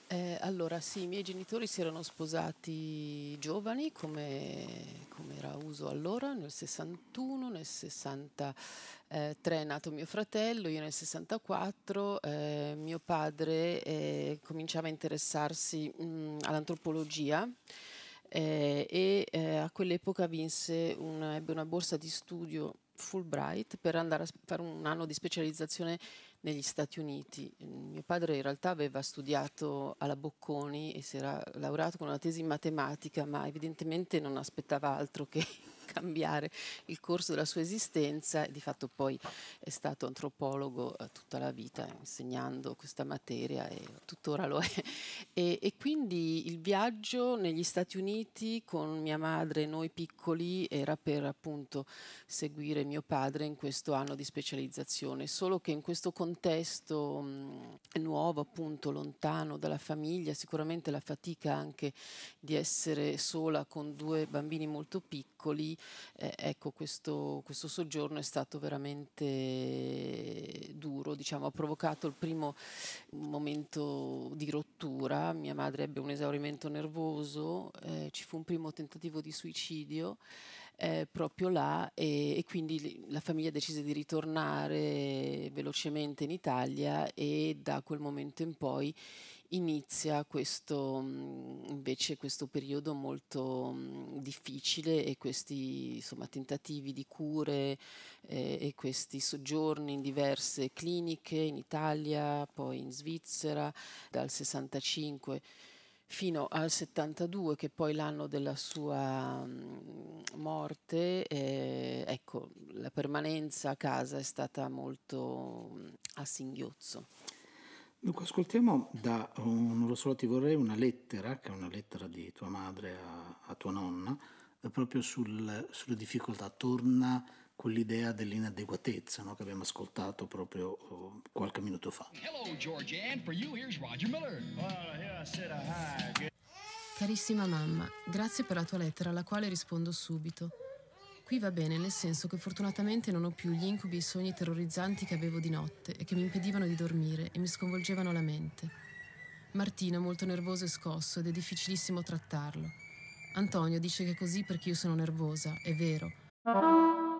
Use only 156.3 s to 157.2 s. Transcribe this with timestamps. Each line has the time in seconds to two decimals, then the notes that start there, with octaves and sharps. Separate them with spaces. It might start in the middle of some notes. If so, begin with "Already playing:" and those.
156.47 A#3
156.54 G3
156.61 E4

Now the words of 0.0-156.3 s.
Eh, allora sì, i miei genitori si erano sposati giovani come, come era uso allora, nel 61, nel 63 è nato mio fratello, io nel 64, eh, mio padre eh, cominciava a interessarsi mh, all'antropologia eh, e eh, a quell'epoca vinse una, ebbe una borsa di studio Fulbright per andare a fare un anno di specializzazione negli Stati Uniti. Mio padre in realtà aveva studiato alla Bocconi e si era laureato con una tesi in matematica, ma evidentemente non aspettava altro che cambiare il corso della sua esistenza di fatto poi è stato antropologo eh, tutta la vita insegnando questa materia e tuttora lo è. E, e quindi il viaggio negli Stati Uniti con mia madre e noi piccoli era per appunto seguire mio padre in questo anno di specializzazione, solo che in questo contesto mh, nuovo, appunto lontano dalla famiglia, sicuramente la fatica anche di essere sola con due bambini molto piccoli, eh, ecco questo, questo soggiorno è stato veramente duro, diciamo, ha provocato il primo momento di rottura, mia madre ebbe un esaurimento nervoso, eh, ci fu un primo tentativo di suicidio eh, proprio là e, e quindi la famiglia decise di ritornare velocemente in Italia e da quel momento in poi inizia questo mh, invece questo periodo molto mh, difficile e questi insomma, tentativi di cure eh, e questi soggiorni in diverse cliniche in Italia, poi in Svizzera dal 65 fino al 72, che è poi l'anno della sua mm, morte, eh, ecco, la permanenza a casa è stata molto mm, a singhiozzo. Dunque, ascoltiamo da, un- non lo so, ti vorrei una lettera, che è una lettera di tua madre a, a tua nonna, eh, proprio sul- sulle difficoltà. Torna quell'idea dell'inadeguatezza no, che abbiamo ascoltato proprio oh, qualche minuto fa. Hello, Georgianne. For you, here's Roger Miller. Well, here I said a hi. Carissima mamma, grazie per la tua lettera alla quale rispondo subito. Qui va bene nel senso che fortunatamente non ho più gli incubi e i sogni terrorizzanti che avevo di notte e che mi impedivano di dormire e mi sconvolgevano la mente. Martino è molto nervoso e scosso ed è difficilissimo trattarlo. Antonio dice che è così perché io sono nervosa, è vero,